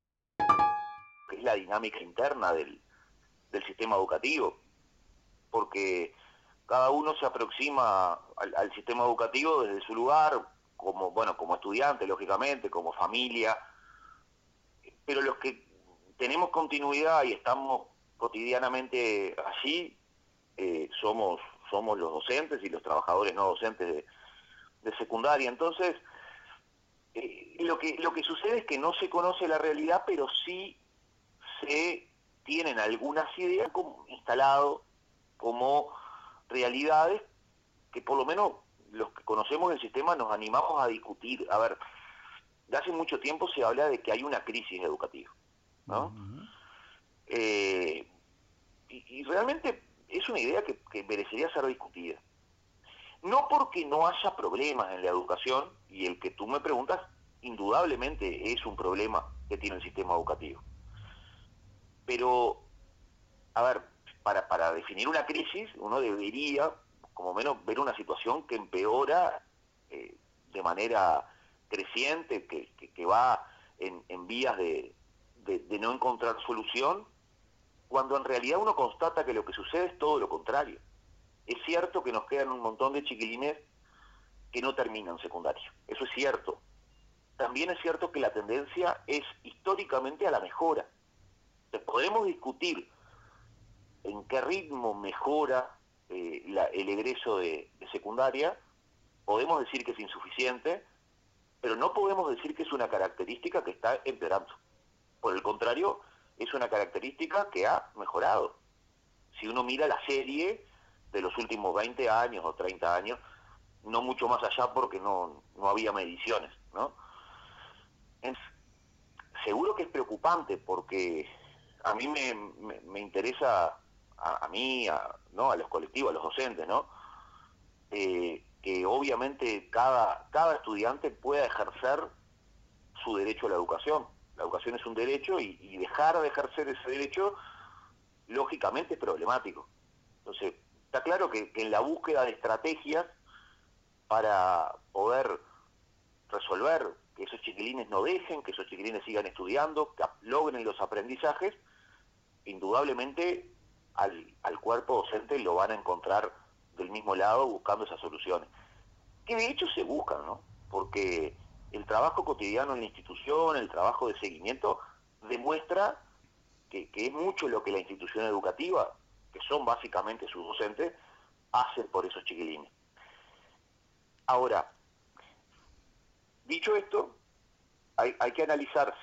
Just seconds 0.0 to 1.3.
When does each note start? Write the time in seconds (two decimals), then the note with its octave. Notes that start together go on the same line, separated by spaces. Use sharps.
0.40 G#5
0.49 D6
0.59 G#5